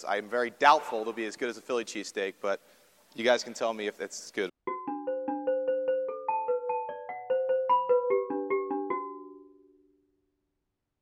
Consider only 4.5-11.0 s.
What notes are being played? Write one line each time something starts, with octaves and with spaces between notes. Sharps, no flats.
F#4
D4
C5
D4
C5
C5
C5
A4
A5
B4
A5
D5
F#5
C5
C5
B5
B4
G4
D4
G4
D4
F#4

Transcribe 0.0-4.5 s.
I'm very doubtful they'll be as good as a Philly cheesesteak, but you guys can tell me if it's good.